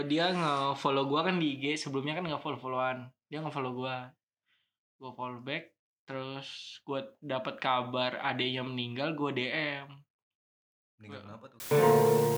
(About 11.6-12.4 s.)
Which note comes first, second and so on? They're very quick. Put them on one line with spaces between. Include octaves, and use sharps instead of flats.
D3 A3 F3 A#2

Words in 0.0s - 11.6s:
dia nge-follow gua kan di IG sebelumnya kan nggak follow-followan. Dia nge-follow gua. Gua follow back terus gua dapat kabar adanya meninggal gua DM. Meninggal kenapa tuh